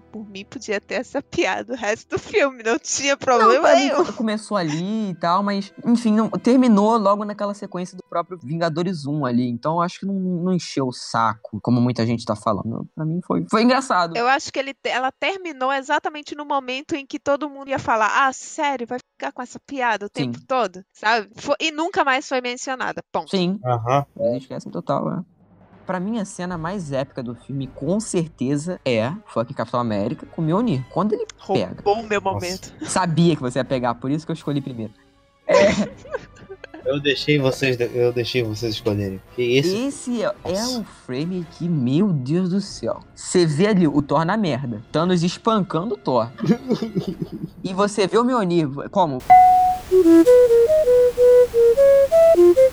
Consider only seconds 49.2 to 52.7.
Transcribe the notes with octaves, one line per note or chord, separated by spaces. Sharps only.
F#5
F#4
E4
B4
A#4
D#5
B4
B4
A#4
C#5
E5
F4
C5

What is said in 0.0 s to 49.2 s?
Por mim podia ter essa piada o resto do filme, não tinha Não, problema mim nenhum. começou ali e tal, mas, enfim, não- terminou logo naquela sequência do próprio Vingadores 1 ali. Então eu acho que não, não encheu o saco, como muita gente tá falando. Pra mim foi, foi engraçado. Eu acho que ele, ela terminou exatamente no momento em que todo mundo ia falar: Ah, sério, vai ficar com essa piada o Sim. tempo todo? Sabe? E nunca mais foi mencionada. Ponto. Sim, Aham. eles esquecem total, é. Pra mim, a cena mais épica do filme, com certeza, é Fuck Capitão América com Mjolnir. Quando ele pega. Roubou o meu Nossa. momento. Sabia que você ia pegar, por isso que eu escolhi primeiro. Eu deixei vocês, eu deixei vocês escolherem. Esse Esse é, é um frame que, meu Deus do céu. Você vê ali o Thor na merda. Thanos espancando o Thor. e você vê o Mjolnir como?